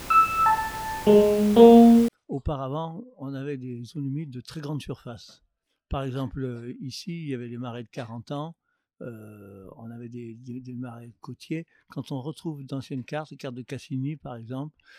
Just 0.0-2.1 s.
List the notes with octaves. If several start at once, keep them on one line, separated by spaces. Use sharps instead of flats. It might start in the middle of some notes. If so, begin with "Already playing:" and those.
E6
A5
G#3
A#3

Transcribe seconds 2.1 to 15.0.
auparavant, on avait des zones humides de très grande surface. Par exemple, euh, ici, il y avait les marais de 40 ans. Euh, on avait des, marais côtiers. Quand on retrouve d'anciennes cartes, les cartes de Cassini par exemple,